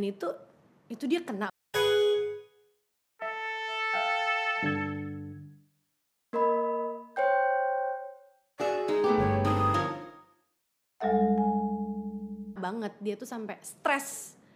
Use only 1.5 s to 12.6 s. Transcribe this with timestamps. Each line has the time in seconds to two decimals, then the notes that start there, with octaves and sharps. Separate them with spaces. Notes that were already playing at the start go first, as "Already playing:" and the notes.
1.74 G#4 B4 C#5 F#5
3.22 A4 E5
3.94 E5 F5 G5
4.62 G2 D3 G#6
6.33 A#3 A#4 D#5 B5
7.16 C5 C#5 G5 G6
8.60 F#4 G#4 D5 E5
8.88 G#3 D#4 G#4
9.04 A3 B3 G4
9.18 G1 C#5
9.45 C4 D4 D#4 D#6
9.74 F3 A#4 C#5
11.00 D2 G3 G#3 A4 E5 F#5
11.38 G#5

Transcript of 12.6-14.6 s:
banget. Dia tuh sampai stres.